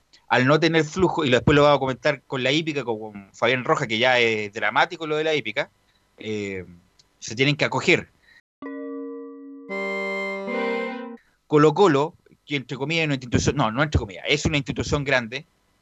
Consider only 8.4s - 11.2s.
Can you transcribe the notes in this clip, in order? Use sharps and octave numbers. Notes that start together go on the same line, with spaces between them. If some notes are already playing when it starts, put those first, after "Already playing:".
C#4 A#4
G3 C6
A#3 C4 A#4 B4 C6